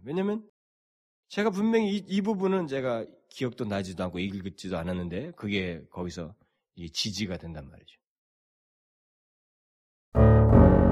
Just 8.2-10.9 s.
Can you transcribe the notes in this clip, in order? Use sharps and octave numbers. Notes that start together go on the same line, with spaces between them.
D2 A2
F#1 D#2